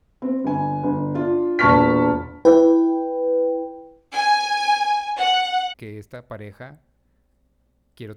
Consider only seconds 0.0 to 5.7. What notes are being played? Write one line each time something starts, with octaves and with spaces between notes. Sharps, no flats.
C4
G1 G#5
G1
D4 F4
E1 A#2 A5 C#6 F6 B6
E4 B4 G5
G#5
F#5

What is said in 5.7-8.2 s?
que, esta pareja quiero